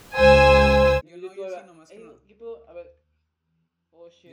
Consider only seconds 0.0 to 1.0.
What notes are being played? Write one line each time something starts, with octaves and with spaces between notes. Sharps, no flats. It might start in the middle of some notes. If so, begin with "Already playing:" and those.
C#2 C5 G#5 E6